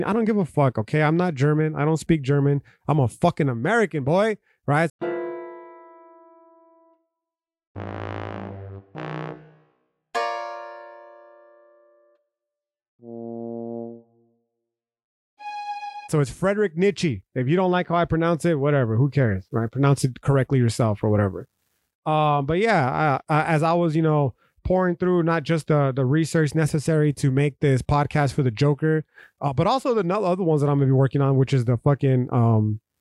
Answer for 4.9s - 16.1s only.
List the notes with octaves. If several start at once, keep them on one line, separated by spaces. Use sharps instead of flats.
E4 F4 A4 B4 C5
A1 G2
B1 D#3
F4 A#4 C#5 D5
A#2
G#5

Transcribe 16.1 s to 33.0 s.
So it's Frederick Nietzsche. If you don't like how I pronounce it, whatever. Who cares, right? Pronounce it correctly yourself or whatever. Um, but yeah, I, I, as I was, you know, pouring through not just the the research necessary to make this podcast for the Joker, uh, but also the other ones that I'm gonna be working on, which is the fucking um